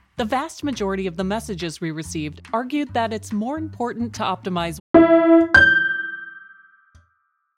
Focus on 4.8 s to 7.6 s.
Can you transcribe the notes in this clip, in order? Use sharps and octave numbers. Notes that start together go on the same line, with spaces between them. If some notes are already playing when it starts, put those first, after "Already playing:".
E4
G6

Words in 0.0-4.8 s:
The vast majority of the messages we received argued that it's more important to optimize